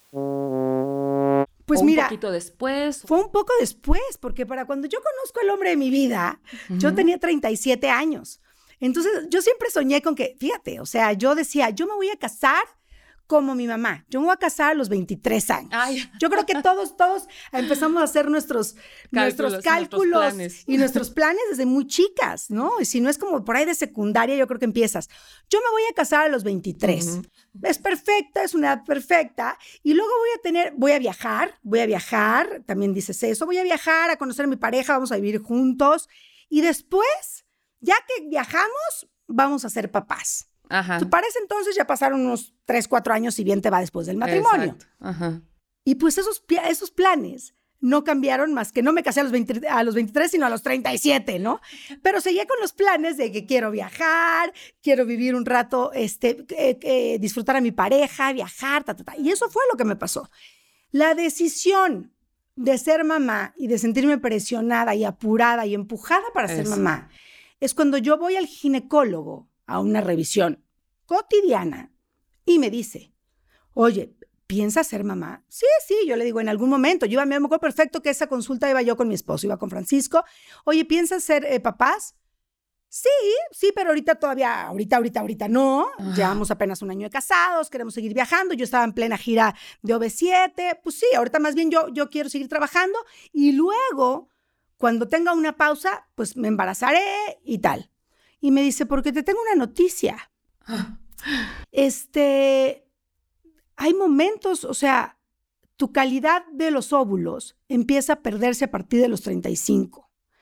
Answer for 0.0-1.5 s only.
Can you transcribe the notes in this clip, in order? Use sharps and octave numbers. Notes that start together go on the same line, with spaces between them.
C#3
C3
C#3